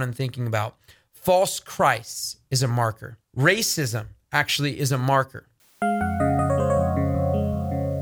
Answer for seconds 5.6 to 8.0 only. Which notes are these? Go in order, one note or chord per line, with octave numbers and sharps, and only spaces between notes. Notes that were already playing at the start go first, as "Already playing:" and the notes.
G#3 F5
F2 F#5
C#3 D#5
F2 D#5
C#5
G#3 C5
C#5
F2
C#3
F2
G#3
F2
C#3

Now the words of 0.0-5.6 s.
and thinking about. False Christs is a marker. Racism actually is a marker.